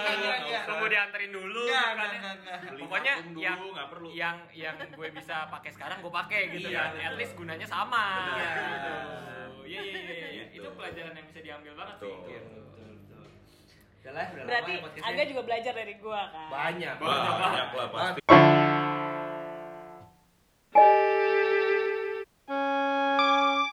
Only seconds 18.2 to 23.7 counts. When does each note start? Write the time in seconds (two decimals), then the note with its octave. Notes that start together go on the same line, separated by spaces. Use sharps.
18.29 D3 F3 E4 C#6
20.75 G4 A4 D#5 G#5
22.50 C#4 G#5
23.19 D6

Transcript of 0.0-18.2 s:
nggak usah. Tunggu dianterin dulu. Kan ya. Beli Pokoknya yang nggak perlu. yang yang gue bisa pakai sekarang gue pakai gitu Iya, kan. At least gunanya sama. Gitu. Iya iya iya iya. Gitu. Itu pelajaran yang bisa diambil banget sih. Udah Berarti lama ya juga belajar dari gua kan. banyak. Banyak. Banyak lah pasti.